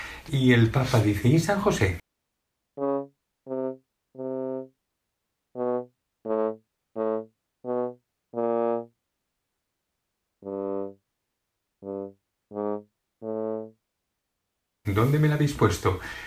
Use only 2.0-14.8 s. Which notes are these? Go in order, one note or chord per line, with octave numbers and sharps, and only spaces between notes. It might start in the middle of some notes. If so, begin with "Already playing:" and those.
C#3
C3
C3
B2
A2
A2
B2
A#2
G2
G2
G#2
A2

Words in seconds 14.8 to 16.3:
¿Dónde me la habéis puesto?